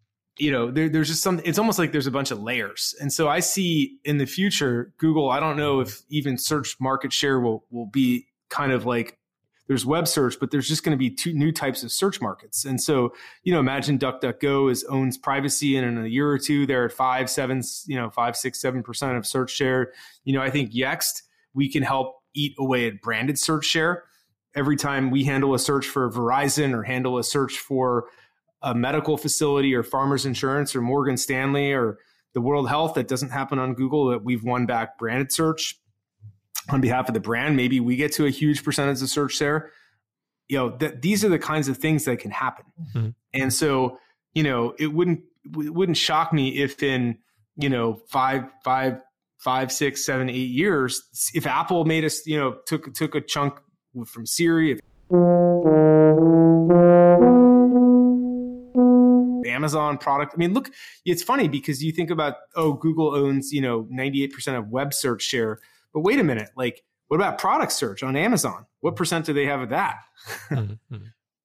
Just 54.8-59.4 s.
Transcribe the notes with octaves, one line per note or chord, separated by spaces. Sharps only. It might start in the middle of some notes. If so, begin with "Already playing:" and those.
F3
D#3
E3
F3
B3
B3
B3